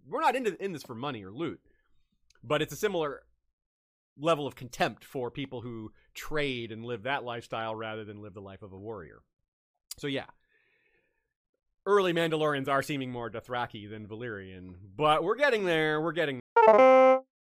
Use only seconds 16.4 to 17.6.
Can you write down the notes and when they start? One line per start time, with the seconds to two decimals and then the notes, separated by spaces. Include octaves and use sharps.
16.56 A#4
16.62 A4
16.67 A3
16.73 G#3
16.78 C4